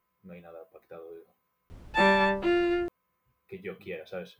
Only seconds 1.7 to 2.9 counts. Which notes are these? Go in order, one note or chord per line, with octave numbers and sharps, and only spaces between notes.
G3 A5
F4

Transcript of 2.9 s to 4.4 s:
que yo quiera, ¿sabes?